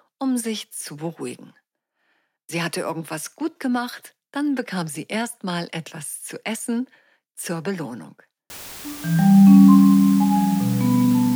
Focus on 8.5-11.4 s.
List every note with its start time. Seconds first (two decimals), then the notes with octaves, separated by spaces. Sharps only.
8.85 D4
9.04 E3
9.19 G3
9.47 C#4
9.68 C6
9.84 C#4
10.20 G#5
10.36 F3
10.60 B2
10.81 B3
11.14 A5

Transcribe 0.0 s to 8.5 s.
um sich zu beruhigen. Sie hatte irgendwas gut gemacht, dann bekam sie erstmal etwas zu essen zur Belohnung.